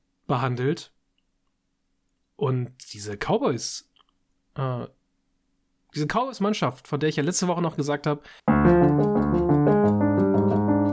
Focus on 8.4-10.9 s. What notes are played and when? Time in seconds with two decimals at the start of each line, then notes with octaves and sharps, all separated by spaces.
8.48 D2
8.65 F3
8.81 D3
8.98 G#3
9.15 D2
9.32 F3
9.49 D3
9.67 G#3
9.83 G#2
10.01 D4
10.18 G3
10.34 G#2
10.51 G#2
10.68 D4